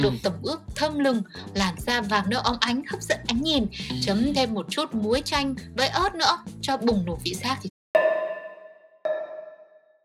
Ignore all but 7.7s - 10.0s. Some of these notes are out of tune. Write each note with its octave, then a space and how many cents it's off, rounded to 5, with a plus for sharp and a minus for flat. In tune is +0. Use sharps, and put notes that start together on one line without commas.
D#5 +25
D#5 +10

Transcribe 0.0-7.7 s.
được tẩm ướp thơm lừng, làn da vàng nâu óng ánh hấp dẫn ánh nhìn, Ừ. chấm thêm một chút muối chanh với ớt nữa cho bùng nổ vị giác thì